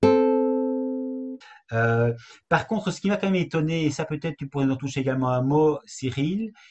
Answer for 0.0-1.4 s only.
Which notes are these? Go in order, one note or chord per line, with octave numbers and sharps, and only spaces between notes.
C4 A4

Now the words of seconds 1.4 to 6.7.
Euh, par contre, ce qui m'a quand même étonné, et ça peut-être tu pourrais en toucher également un mot, Cyril,